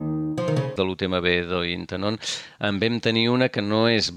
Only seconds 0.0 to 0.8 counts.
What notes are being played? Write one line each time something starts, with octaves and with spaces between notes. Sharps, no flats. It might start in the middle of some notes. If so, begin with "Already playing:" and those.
Already playing: D#2 D#3
F3
D#3
C#3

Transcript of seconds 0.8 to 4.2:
de l'UTMB d'Ointanon, en vam tenir una que no és